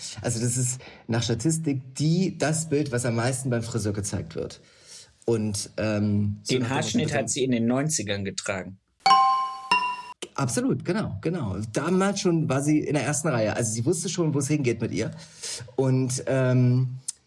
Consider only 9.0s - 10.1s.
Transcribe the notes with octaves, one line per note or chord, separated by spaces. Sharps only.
G5 C6
B5